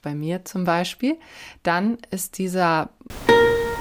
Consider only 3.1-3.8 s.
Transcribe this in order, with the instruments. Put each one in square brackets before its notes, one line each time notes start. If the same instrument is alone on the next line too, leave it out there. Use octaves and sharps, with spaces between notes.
[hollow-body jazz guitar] A#4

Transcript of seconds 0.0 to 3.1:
bei mir zum Beispiel, dann ist dieser